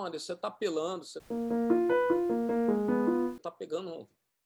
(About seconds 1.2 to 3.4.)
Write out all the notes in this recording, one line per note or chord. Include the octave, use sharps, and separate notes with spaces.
A#3
A#3
F4
B4
F4
A#3
A#3
G#3
B3
F4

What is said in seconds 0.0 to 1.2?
olha, você está pelando, você